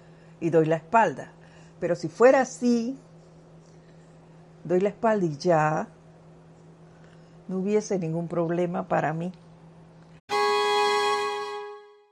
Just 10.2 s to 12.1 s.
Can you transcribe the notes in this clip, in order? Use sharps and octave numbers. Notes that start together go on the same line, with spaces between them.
G#4 G#5 B5 C#6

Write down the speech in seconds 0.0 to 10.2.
y doy la espalda. Pero si fuera así, doy la espalda y ya, no hubiese ningún problema para mí.